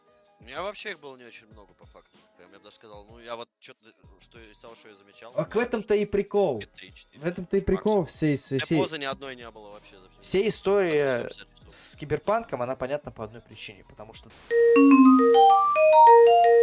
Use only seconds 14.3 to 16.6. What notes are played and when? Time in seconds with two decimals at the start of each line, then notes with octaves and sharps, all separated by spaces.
14.51 A#4
14.76 C#4
14.91 C4
15.05 D#6
15.19 A#4
15.34 G5
15.50 D6
15.76 D#5
15.93 A#5
16.07 A#4
16.27 F5
16.44 A#4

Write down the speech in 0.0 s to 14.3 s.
У меня вообще их было не очень много, по факту. Прям я бы даже сказал, ну я вот что-то, что из того, что я замечал. А в этом-то и прикол. в этом-то и прикол всей... всей, Для всей- позы ни одной не было вообще. за Вся история 150 часов. с киберпанком, она понятна по одной причине. Потому что